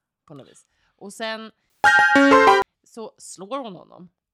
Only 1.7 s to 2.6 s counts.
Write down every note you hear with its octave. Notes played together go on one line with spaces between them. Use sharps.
G#5 F6 G6 A#6
G#5
C#4
A4 C5 C6
G4 G5 B5